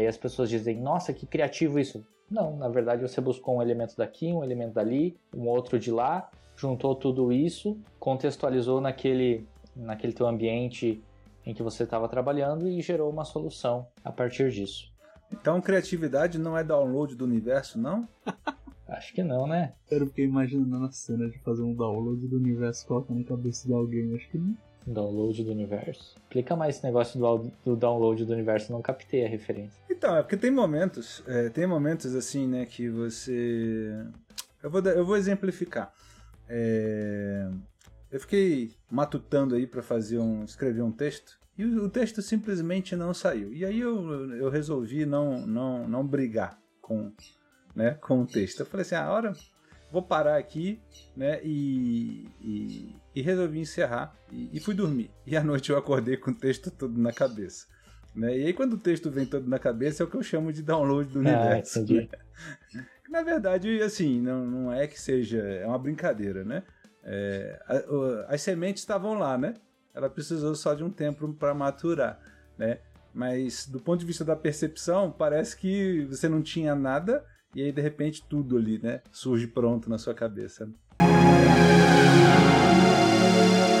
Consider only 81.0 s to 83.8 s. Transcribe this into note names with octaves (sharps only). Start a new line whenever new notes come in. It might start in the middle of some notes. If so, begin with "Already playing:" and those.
Already playing: E2 C#3 F3 G#5
G5
F#5
A2 F#3 F5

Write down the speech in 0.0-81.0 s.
aí as pessoas dizem, nossa, que criativo isso. Não, na verdade você buscou um elemento daqui, um elemento dali, um outro de lá, juntou tudo isso, contextualizou naquele naquele teu ambiente em que você estava trabalhando e gerou uma solução a partir disso. Então, criatividade não é download do universo, não? Acho que não, né? Eu fiquei imaginando a cena de fazer um download do universo colocando na cabeça de alguém. Acho que não. Download do universo. Explica mais esse negócio do, do download do universo, não captei a referência. Então, é porque tem momentos, é, tem momentos assim, né, que você. Eu vou, eu vou exemplificar. É... Eu fiquei matutando aí para fazer um, escrever um texto e o, o, texto simplesmente não saiu. E aí eu, eu resolvi não, não, não brigar com, né, com o texto. Eu falei assim, a ah, hora vou parar aqui, né, e, e, e resolvi encerrar e, e, fui dormir. E à noite eu acordei com o texto todo na cabeça. Né? E aí quando o texto vem todo na cabeça é o que eu chamo de download do ah, universo. Né? Na verdade, assim, não, não é que seja, é uma brincadeira, né? É, a, as sementes estavam lá, né? Ela precisou só de um tempo para maturar, né? Mas do ponto de vista da percepção, parece que você não tinha nada e aí de repente tudo ali, né? Surge pronto na sua cabeça.